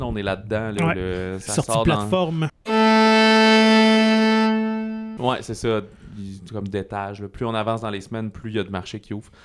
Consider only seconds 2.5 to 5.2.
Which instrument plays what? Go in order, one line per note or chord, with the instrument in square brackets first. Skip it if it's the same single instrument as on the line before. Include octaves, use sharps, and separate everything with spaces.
[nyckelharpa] A3 A4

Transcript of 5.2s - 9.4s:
Ouais, c'est ça. Comme d'étage. Plus on avance dans les semaines, plus il y a de marchés qui ouvrent.